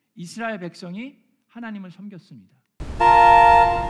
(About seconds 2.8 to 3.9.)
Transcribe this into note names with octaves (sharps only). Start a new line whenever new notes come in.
F4 A#4 A5